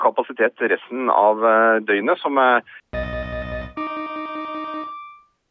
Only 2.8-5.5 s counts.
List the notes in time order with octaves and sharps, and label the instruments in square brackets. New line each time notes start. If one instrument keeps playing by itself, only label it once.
[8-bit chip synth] B1 D#5 A6
[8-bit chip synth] D#4 [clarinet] D6